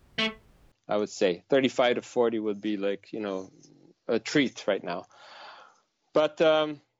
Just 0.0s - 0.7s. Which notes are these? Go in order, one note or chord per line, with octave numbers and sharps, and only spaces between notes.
A3